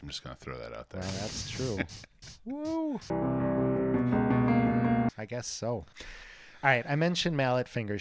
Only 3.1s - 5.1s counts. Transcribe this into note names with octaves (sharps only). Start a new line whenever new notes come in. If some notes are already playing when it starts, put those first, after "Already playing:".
Already playing: C2 E3
C3
C2
C3
C3
B2
C#2
B2
A#3
B2
A#3